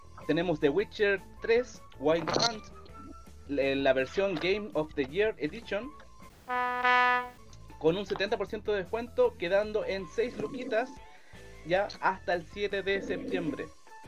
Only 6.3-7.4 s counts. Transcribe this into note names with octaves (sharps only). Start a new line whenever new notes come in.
B3
B3